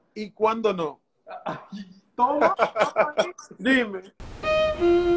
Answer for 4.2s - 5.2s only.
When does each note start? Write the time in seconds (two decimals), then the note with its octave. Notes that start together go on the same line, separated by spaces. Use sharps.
4.43 D#5
4.78 F4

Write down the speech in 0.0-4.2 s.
¿Y cuándo no? Toma. Dime.